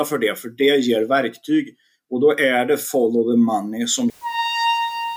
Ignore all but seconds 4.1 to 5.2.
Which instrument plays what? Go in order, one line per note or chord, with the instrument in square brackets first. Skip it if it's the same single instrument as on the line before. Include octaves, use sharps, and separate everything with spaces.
[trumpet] A#5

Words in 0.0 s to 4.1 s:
för det, för det ger verktyg. Och då är det follow the money som